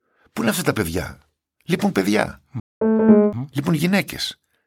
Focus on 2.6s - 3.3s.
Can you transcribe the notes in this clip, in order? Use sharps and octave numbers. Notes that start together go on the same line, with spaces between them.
A3
A3
G#3